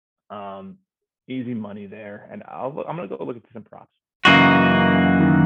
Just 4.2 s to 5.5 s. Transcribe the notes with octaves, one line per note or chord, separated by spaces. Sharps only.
F#2 C#3 E3 A#3 D#4 F#4
D#3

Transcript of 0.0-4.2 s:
Um, easy money there, and I'll, I'm gonna go look at some props.